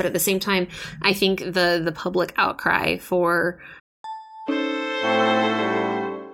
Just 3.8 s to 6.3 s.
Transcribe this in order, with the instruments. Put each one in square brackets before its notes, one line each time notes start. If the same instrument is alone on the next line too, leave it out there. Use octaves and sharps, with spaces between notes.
[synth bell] A5
[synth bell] C#4 D#4 C#5 [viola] A4 C5
[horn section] A2 A3 F#4 [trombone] C4
[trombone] G3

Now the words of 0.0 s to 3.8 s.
at the same time, I think the the public outcry for